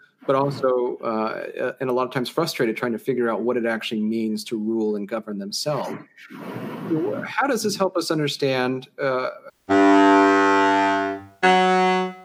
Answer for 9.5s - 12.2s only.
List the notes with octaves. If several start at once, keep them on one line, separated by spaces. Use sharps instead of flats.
G2
F#3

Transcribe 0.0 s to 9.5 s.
but also uh, and a lot of times frustrated trying to figure out what it actually means to rule and govern themselves. How does this help us understand uh,